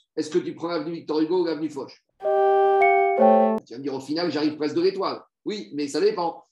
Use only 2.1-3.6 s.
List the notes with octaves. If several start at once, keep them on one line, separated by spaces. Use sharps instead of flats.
G4 D#5
F5 C#7
A3 C5 C#5 G5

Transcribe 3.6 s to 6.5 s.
Tu vas me dire, au final, j'arrive presque de l'étoile. Oui, mais ça dépend.